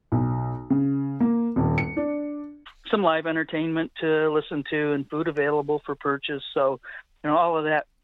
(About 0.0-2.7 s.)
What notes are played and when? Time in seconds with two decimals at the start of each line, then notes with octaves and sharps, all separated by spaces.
0.12 B1
0.70 C#3
1.20 A#3
1.56 D#1
1.78 C#7
1.97 D4